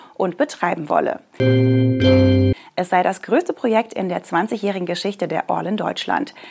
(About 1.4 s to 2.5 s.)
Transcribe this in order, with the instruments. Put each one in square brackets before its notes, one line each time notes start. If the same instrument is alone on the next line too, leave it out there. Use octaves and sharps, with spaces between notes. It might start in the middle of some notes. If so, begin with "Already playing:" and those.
Already playing: [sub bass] A#2 [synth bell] C4 G4 C5
[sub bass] G2 [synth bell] C4 G4 C5